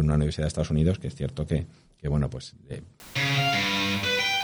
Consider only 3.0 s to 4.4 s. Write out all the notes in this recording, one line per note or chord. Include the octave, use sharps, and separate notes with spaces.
C#3
F5
G2
B4
G5